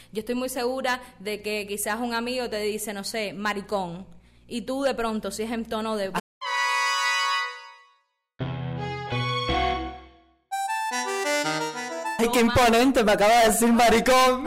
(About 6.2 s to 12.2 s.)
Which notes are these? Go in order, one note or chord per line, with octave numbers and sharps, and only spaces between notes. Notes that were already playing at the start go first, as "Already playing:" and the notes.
B4 C#5 A#5 B5 C#6 D#6
E2 C3
G#4
B2 B4 C#6
C2 E3 B3 F#4 E5 F5
G5
A5
B3
G4
D4
D#3
A#4
B3
E4
A5